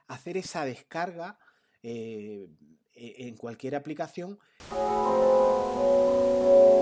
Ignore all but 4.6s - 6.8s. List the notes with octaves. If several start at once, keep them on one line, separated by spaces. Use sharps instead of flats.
A2 F#4 G#4
A4 B4
F3 G#3 C4 A#4 C5
A4 B4
B2
F#3 B3
F#2
C#3 F#3 A3